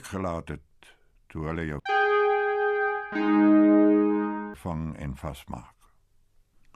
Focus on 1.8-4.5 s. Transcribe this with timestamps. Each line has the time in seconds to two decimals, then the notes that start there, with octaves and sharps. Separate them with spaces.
1.85 G#4 G5
3.12 G#3 D#4